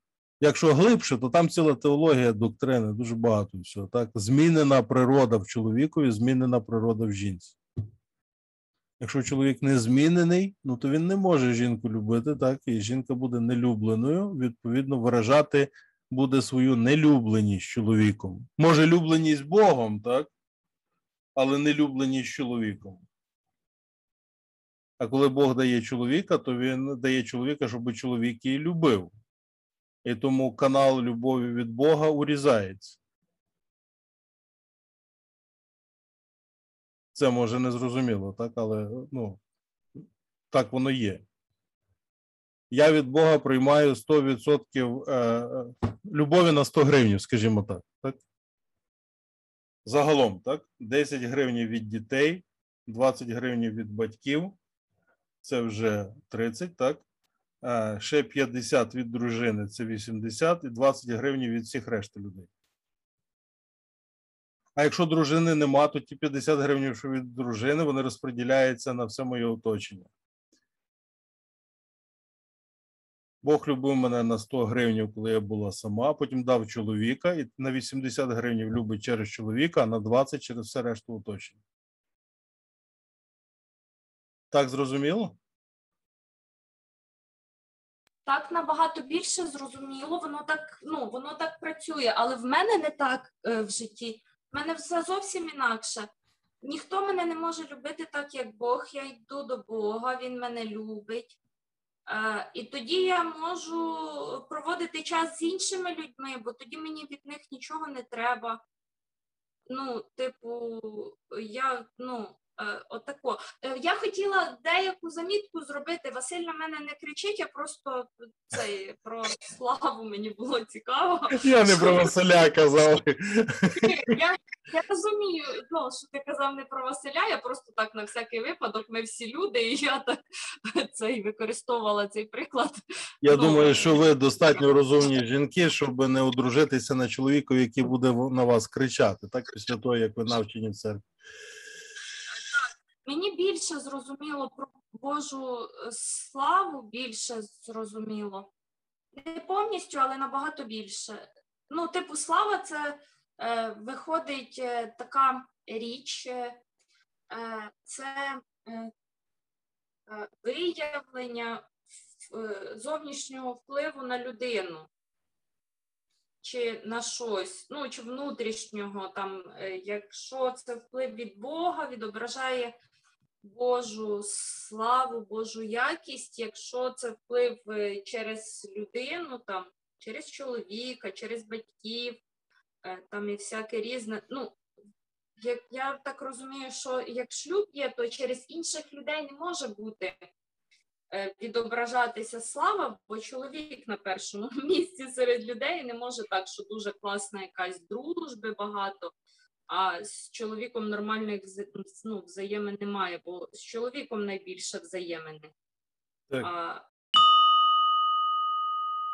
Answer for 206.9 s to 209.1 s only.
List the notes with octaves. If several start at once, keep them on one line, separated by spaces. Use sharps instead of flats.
D#6 F#7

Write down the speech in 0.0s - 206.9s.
Якщо глибше, то там ціла теологія, доктрини, дуже багато всього. Так? Змінена природа в чоловікові, змінена природа в жінці. Якщо чоловік не змінений, ну то він не може жінку любити, так, і жінка буде нелюбленою, відповідно, виражати буде свою нелюбленість чоловіком. Може, любленість Богом, так? Але нелюбленість чоловіком. А коли Бог дає чоловіка, то він дає чоловіка, щоб чоловік її любив. І тому канал любові від Бога урізається. Це може не зрозуміло, так, але ну, так воно є. Я від Бога приймаю 100% е, любові на 100 гривень, скажімо так. так. Загалом, так? 10 гривень від дітей, 20 гривень від батьків. Це вже 30, так? Е, ще 50 від дружини це 80 і 20 гривень від всіх решти людей. А якщо дружини нема, то ті 50 гривень, що від дружини, вони розподіляються на все моє оточення. Бог любив мене на 100 гривень, коли я була сама, потім дав чоловіка, і на 80 гривень любить через чоловіка, а на 20 через все решту оточення. Так зрозуміло? Так набагато більше зрозуміло, воно так, ну, воно так працює, але в мене не так е, в житті. В мене все зовсім інакше. Ніхто мене не може любити так, як Бог. Я йду до Бога, Він мене любить. Е, і тоді я можу проводити час з іншими людьми, бо тоді мені від них нічого не треба. Ну, типу, я, ну, Отако. Е, Я хотіла деяку замітку зробити. Василь на мене не кричить, я просто цей про славу мені було цікаво. Я не про Василя казав. Я, я розумію, ну, що ти казав не про Василя, я просто так на всякий випадок, ми всі люди, і я так цей використовувала цей приклад. Я Ну, думаю, що ви достатньо розумні жінки, щоб не одружитися на чоловікові, який буде на вас кричати, так після того, як ви навчені в церкві. Мені більше зрозуміло про Божу е, славу, більше зрозуміло. Не повністю, але набагато більше. Ну, типу, слава це е, виходить е, така річ, е, е, це е, виявлення зовнішнього впливу на людину. Чи на щось, ну чи внутрішнього, там, якщо це вплив від Бога, відображає Божу славу, Божу якість, якщо це вплив е, через людину, там, через чоловіка, через батьків, е, там і всяке різне. Ну, як я так розумію, що як шлюб є, то через інших людей не може бути е, відображатися слава, бо чоловік на першому місці серед людей не може так, що дуже класна якась дружби багато, а з чоловіком нормальних ну, взаємин немає, бо з чоловіком найбільше взаємини. Так. А,